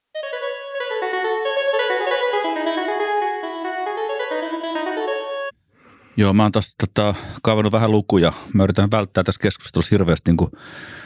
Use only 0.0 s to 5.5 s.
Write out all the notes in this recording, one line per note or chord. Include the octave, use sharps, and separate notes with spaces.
D#5
C#5
B4
C#5
C#5
B4
A4
F#4
F#4
A4
C#5
C#5
C#5
A4
B4
F#4
G#4
C#5
B4
B4
G#4
E4
D#4
E4
F#4
G#4
G#4
F#4
E4
F#4
G#4
A4
C#5
B4
D#4
E4
E4
E4
D#4
F#4
A4
C#5